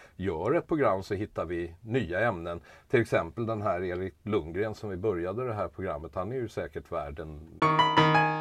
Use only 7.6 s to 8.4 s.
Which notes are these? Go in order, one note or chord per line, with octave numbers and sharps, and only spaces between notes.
D#3 C#6
B5
D#3 B5
G#5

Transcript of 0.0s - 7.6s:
gör ett program så hittar vi nya ämnen. Till exempel den här Erik Lundgren som vi började det här programmet. Han är ju säkert värd en